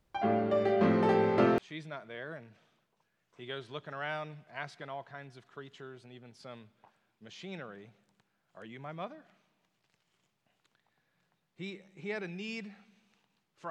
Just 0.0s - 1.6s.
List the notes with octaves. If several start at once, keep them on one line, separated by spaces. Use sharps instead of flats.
G5
A2 G3 D4 F5
D5
G4
A2 F3 C4
A4
G4
C3 A3 C4 F4